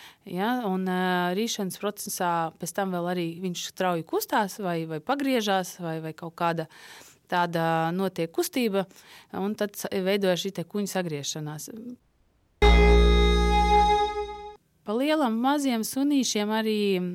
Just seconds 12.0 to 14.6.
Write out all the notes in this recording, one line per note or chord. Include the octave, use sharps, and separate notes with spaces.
A#1 G#4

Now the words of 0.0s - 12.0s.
ja, un uh, rīšanas procesā pēc tam vēl arī viņš strauji kustās vai, vai pagriežās vai, vai kaut kāda tāda notiek kustība, un tad veidojas šī kuņa sagriešanās.